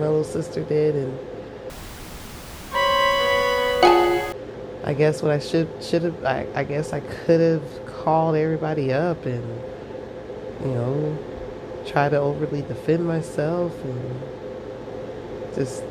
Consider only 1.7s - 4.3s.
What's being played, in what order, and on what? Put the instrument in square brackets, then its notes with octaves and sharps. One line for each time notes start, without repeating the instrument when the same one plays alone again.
[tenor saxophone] C5 [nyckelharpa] C#5 B5
[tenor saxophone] B3
[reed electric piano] F4 [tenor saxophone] G#4 [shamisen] F#5 G#5 A5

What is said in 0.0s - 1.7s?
my little sister did, and